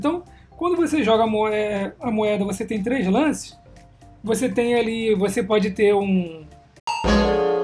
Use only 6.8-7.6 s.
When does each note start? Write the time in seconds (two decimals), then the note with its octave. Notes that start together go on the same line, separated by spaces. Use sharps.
6.87 A5 A#5
7.04 A#1 B2 F3 G#3 G#4 C#5
7.24 D3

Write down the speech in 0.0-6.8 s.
Então, quando você joga a moeda, a moeda, você tem três lances, você tem ali, você pode ter um,